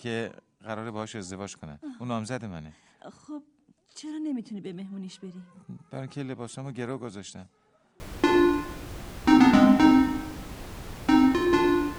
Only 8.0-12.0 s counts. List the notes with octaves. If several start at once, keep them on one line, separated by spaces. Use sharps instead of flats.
D4 F4
C4 D#4
B3 D4
G#3 C4
C4 D#4
C4 D#4
F4
D4 F4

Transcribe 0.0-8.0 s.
که قراره باهاش ازدواج کنم اون نامزد منه. خب چرا نمی‌تونی به مهمونیش بری؟ برای اینکه لباسامو گرو گذاشتم.